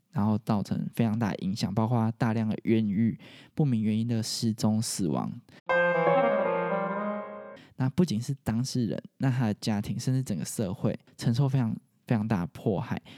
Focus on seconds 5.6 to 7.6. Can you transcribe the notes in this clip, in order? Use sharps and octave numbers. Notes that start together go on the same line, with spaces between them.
F3 C5
E3
C#5
C4
A#3
G#3
G3
F3 A#4
G3
G3
G#3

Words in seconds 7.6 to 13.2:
那不仅是当事人，那他的家庭，甚至整个社会承受非常非常大的迫害。